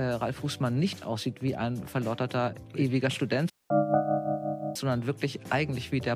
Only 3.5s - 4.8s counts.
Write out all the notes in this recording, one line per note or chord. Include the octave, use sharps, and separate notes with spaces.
D3 G#3 D#4 D5 F5
D#5 F#5